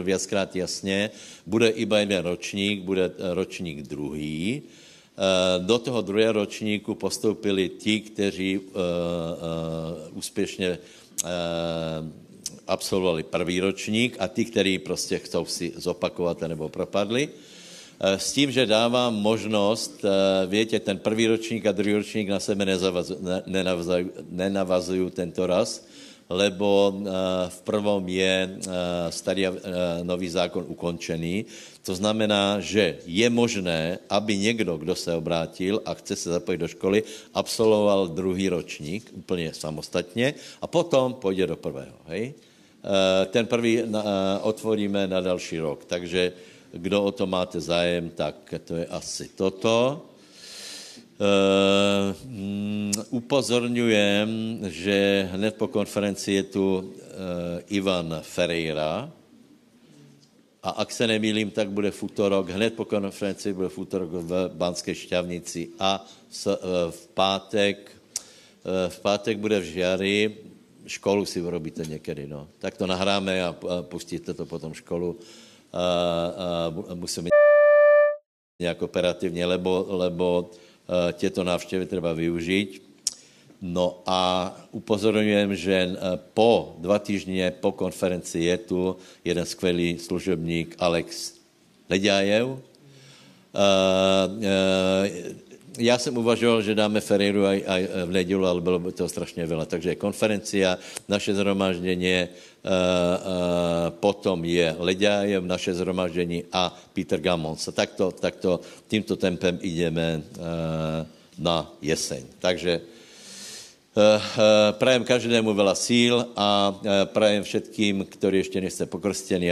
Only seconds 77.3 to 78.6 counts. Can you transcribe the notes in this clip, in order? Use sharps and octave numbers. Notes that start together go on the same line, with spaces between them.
D5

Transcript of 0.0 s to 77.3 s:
viackrát jasně. Bude iba jeden ročník, bude ročník druhý. Do toho druhého ročníku postoupili ti, kteří úspěšně absolvovali první ročník a ti, kteří prostě chcou si zopakovat nebo propadli. S tím, že dávám možnost, větě, ten první ročník a druhý ročník na sebe nenavazují, nenavazují tento raz, lebo eh, v prvom je starý eh, nový zákon ukončený. To znamená, že je možné, aby někdo, kdo se obrátil a chce se zapojit do školy, absolvoval druhý ročník úplně samostatně a potom půjde do prvého. Hej? Ten prvý otvoríme na další rok. Takže kdo o to máte zájem, tak to je asi toto. Uh, upozorňujem, že hned po konferenci je tu uh, Ivan Ferreira a ak se nemýlím, tak bude v útorok, hned po konferenci bude v útorok v Banské šťavnici a s, uh, v pátek uh, v pátek bude v Žiari, školu si urobíte někdy, no. Tak to nahráme a pustíte to potom školu. A, musíme